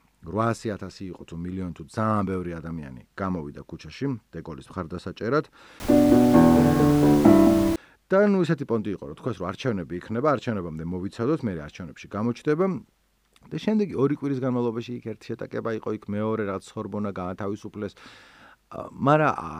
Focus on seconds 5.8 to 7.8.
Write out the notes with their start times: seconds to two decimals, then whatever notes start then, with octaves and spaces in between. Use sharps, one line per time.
5.88 B2 D4
6.12 B2
6.34 E2
6.57 D3
6.79 D3
7.02 D2
7.25 G2 E4
7.47 G2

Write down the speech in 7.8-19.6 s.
და ნუ ესეთი პონტი იყო რომ თქვას რომ არჩევნები იქნება არჩევნებამდე მოვიცადოთ მე არჩევნებში გამოჩდება და შემდეგ ორი კვირის განმავლობაში იქ ერთი შეტაკება იყო იქ მეორე რაღაც სორბონა გაათავისუფლეს. მაგრამ